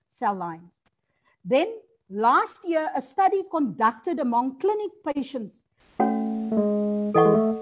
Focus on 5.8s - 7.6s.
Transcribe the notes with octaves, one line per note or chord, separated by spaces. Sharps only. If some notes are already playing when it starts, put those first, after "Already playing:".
A3 C#4 F#4 C#5 F#5
A3
G#3
E3 A4 D#5 F#5 C#6
G#3
A3